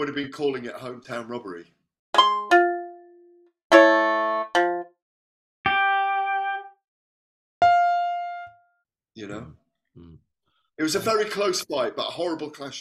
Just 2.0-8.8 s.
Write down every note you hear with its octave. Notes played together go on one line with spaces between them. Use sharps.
G#3 C6
F4
A3 E4 C#5
F3
G4
F5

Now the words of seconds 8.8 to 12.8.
you know? Mm-hmm. It was a very close fight, but a horrible clash